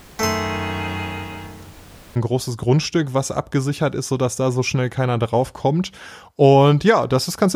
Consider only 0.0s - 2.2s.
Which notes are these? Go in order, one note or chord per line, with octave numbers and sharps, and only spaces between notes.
F#2 D#3 A3 G#4 C6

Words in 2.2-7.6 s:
ein großes Grundstück, was abgesichert ist, so dass da so schnell keiner drauf kommt. Und ja, das ist ganz